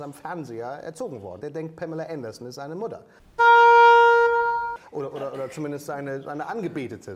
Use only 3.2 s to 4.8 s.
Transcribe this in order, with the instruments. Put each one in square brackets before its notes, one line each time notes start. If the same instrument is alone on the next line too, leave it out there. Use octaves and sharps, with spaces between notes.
[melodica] A#4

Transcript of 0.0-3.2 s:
seinem Fernseher erzogen worden. Der denkt, Pamela Anderson ist seine Mutter.